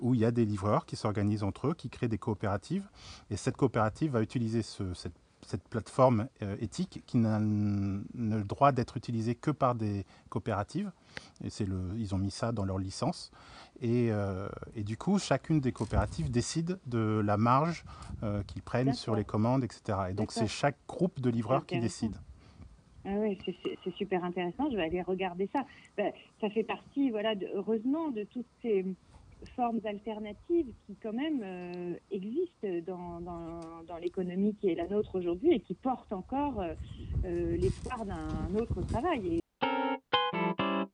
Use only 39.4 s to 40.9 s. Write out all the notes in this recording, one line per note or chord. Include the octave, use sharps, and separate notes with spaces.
C4 C#4 A4 A#4
B4 G#5 C6
F3 G3 E4 A4
G3 C#4 E4 C5 D5